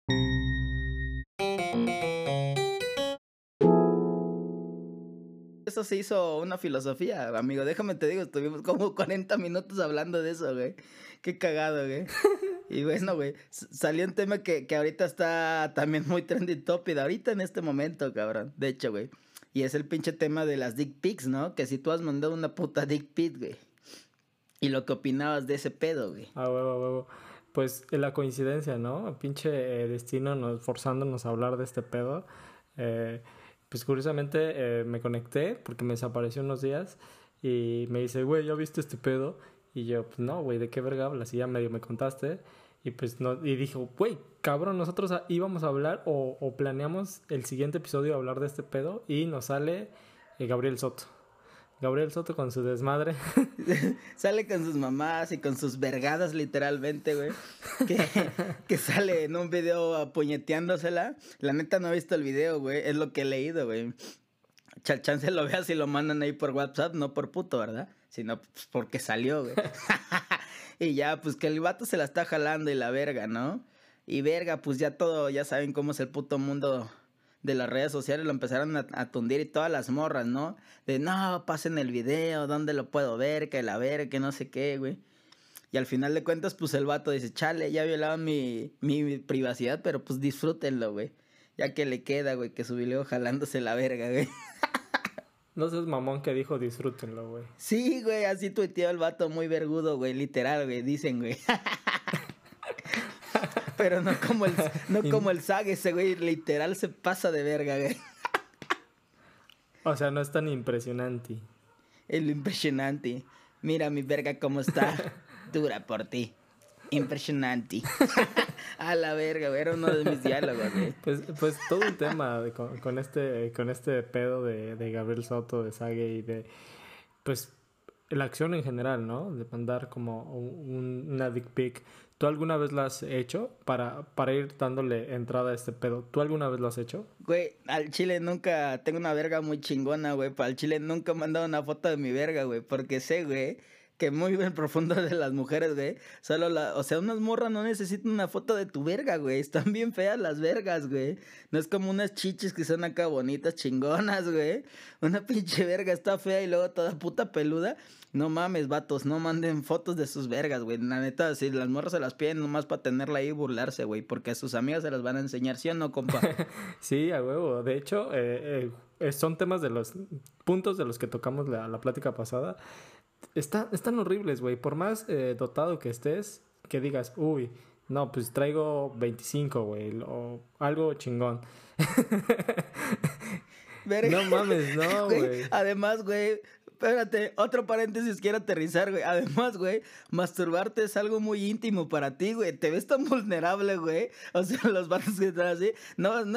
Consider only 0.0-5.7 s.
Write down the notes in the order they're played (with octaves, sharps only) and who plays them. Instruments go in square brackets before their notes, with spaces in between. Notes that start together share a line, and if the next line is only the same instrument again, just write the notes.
[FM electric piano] B1 C3 A#6
[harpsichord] G3
F3
A#1
F3
E3
C#3
G4
B4
C#4
[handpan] F3 B3 E4 G#4 A4